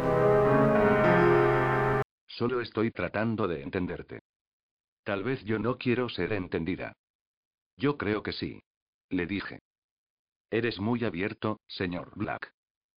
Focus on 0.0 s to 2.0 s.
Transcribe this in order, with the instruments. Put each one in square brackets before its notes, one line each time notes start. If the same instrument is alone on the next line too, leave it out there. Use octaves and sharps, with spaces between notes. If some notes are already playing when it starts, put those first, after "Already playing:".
Already playing: [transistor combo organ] C3 [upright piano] E3 G#3
[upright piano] G#3
[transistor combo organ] C#3 [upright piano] A3
[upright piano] G#2
[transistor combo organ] C3
[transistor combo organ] C3 [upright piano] F3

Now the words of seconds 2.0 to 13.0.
Solo estoy tratando de entenderte. Tal vez yo no quiero ser entendida. Yo creo que sí. Le dije. Eres muy abierto, señor Black.